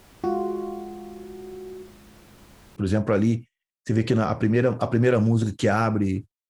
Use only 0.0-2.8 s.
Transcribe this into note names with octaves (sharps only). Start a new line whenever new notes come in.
G#3 F4 F#4